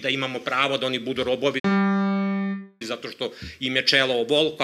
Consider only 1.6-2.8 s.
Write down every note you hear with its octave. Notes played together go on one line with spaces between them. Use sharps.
G3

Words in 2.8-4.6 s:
zato što im je čelo ovoliko,